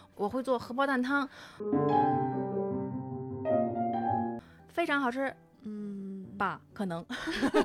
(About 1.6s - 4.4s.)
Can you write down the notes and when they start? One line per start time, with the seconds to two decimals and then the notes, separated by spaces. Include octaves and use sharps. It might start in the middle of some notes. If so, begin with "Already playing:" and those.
Already playing: G#3
1.72 D3
1.89 G#5
1.92 C3 G5
2.12 C3
2.32 G3
2.52 G3
2.71 C3
2.91 C3
3.11 C3
3.31 C3
3.45 D#5
3.49 A#2 F5
3.69 A#2
3.75 F5
3.88 A#2 G5
4.03 G#5
4.09 A#2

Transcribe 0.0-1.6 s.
我会做荷包蛋汤，